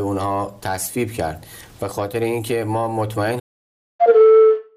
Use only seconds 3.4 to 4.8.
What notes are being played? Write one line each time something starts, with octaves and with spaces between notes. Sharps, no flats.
F5
A#4
A4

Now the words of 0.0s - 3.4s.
اونها تصویب کرد. به خاطر اینکه ما مطمئن